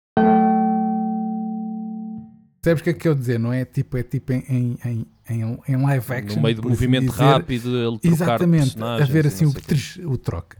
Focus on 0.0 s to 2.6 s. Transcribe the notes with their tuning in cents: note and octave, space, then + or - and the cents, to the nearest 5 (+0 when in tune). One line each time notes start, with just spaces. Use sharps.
F#3 +0 A3 +0 G5 -35